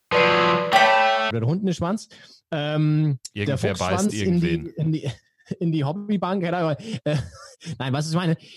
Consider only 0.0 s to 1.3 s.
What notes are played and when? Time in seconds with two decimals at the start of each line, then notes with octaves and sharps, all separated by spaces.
0.12 F3 F#3 B4 D5 C7
0.73 A3 C#5 G5 B5 D6